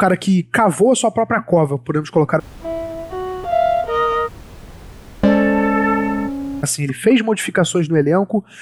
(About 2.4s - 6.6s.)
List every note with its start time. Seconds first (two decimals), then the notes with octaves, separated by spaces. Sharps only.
2.62 E4
3.11 F#4
3.47 E5 F5
3.86 A#4 D#5
5.23 G#3 C#4 A4 C5 D5